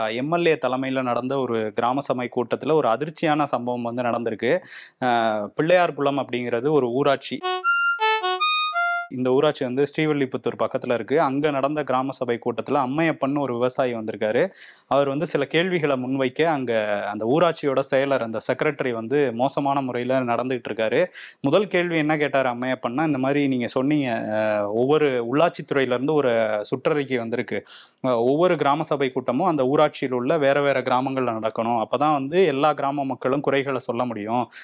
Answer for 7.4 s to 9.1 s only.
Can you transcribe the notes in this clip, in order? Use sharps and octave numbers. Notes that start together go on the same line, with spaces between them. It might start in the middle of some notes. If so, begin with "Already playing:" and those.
F#4
F6
A4
F#4
D#6
F5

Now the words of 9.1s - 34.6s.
இந்த ஊராட்சி வந்து ஸ்ரீவில்லிபுத்தூர் பக்கத்துல இருக்கு. அங்க நடந்த கிராம சபை கூட்டத்துல அம்மையப்பன் ஒரு விவசாயி வந்திருக்காரு. அவர் வந்து சில கேள்விகளை முன்வைக்க அங்கே அந்த ஊராட்சியோட செயலர் அந்த செக்ரட்டரி வந்து மோசமான முறையில் நடந்துகிட்டு இருக்காரு முதல் கேள்வி என்ன கேட்டார் அம்மையப்பன்னா இந்த மாதிரி நீங்கள் சொன்னீங்க ஒவ்வொரு உள்ளாட்சித்துறையிலேருந்து ஒரு சுற்றறிக்கை வந்திருக்கு. ஒவ்வொரு கிராம சபை கூட்டமும் அந்த ஊராட்சியில் உள்ள வேற வேற கிராமங்களில் நடக்கணும். அப்போ தான் வந்து எல்லா கிராம மக்களும் குறைகளை சொல்ல முடியும்.